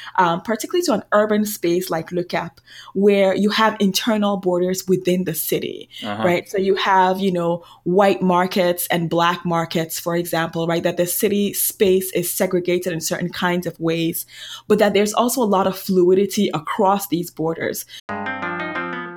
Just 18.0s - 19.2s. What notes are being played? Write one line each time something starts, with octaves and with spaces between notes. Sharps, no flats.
G2 G#3
C4
F3 D4
D#4
F3 C4
B3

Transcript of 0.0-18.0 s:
um, particularly to an urban space like Le Cap, where you have internal borders within the city, uh-huh. right? So you have, you know, white markets and black markets, for example, right? That the city space is segregated in certain kinds of ways, but that there's also a lot of fluidity across these borders